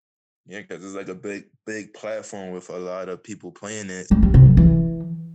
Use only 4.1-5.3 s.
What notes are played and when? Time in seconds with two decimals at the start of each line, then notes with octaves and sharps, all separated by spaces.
4.11 G3
4.23 G3
4.34 C3
4.46 F#3
4.57 E3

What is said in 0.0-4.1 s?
Yeah, because it's like a big, big platform with a lot of people playing it.